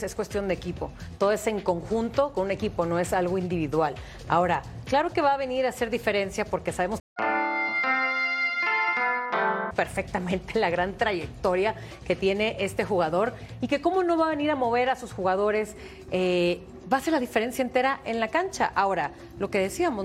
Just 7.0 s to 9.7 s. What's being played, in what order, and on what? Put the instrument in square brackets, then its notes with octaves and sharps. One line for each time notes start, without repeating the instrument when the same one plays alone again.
[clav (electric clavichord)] A2 D4 [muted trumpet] F5
[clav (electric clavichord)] C4
F4 A4
B3
F3 G3 A3